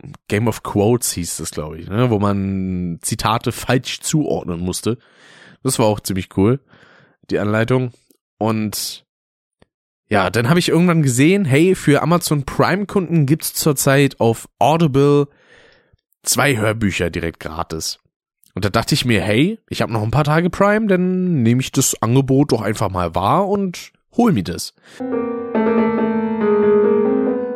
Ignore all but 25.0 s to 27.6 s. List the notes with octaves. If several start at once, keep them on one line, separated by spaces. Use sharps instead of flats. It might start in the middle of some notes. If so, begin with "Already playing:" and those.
Already playing: B3 C4
A#3
A3
A#3
A3
A3
G#3
G#3
A#3
C4
B3